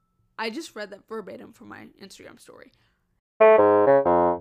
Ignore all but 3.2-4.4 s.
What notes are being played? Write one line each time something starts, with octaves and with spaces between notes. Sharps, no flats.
A3
G#2
C#3
F2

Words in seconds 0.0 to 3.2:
I just read that verbatim from my Instagram story.